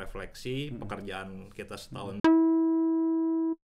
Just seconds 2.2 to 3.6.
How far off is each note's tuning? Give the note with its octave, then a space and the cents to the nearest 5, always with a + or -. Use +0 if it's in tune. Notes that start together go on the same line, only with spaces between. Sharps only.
E4 -20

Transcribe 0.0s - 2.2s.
refleksi pekerjaan kita setahun